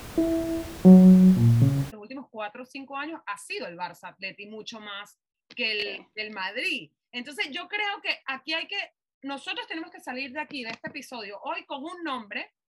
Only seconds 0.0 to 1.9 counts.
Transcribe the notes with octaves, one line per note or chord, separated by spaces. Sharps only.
E4
F#3
A#2
C#3